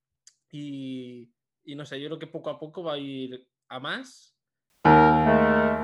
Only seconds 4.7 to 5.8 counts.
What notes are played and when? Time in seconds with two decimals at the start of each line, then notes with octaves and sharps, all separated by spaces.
4.85 D#2 A#4
5.25 G#3 A3 A#4